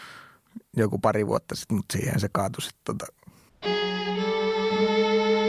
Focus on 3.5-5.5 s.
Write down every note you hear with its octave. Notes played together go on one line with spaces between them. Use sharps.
F#3 G#4
G3 A4
G#3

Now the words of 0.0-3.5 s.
joku pari vuotta sitten, mutta siihen se kaatui sitten, tota,